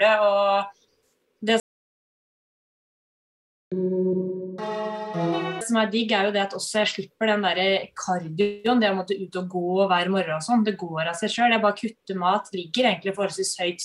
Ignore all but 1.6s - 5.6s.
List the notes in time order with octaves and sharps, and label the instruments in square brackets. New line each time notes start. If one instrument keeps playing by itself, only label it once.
[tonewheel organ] F#3
[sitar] G#3
E3
F#4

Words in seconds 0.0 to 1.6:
det. og det